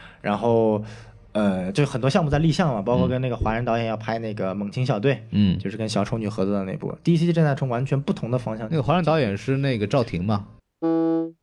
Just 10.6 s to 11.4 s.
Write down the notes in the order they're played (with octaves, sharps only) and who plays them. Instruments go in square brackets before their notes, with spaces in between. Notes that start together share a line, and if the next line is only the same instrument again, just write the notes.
[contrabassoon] E3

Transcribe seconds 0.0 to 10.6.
然后呃，就很多项目在立项嘛，包括跟那个华人导演要拍那个猛禽小队，嗯，就是跟小丑女合作的那部。DC 正在从完全不同的方向那个华人导演是那个赵婷嘛？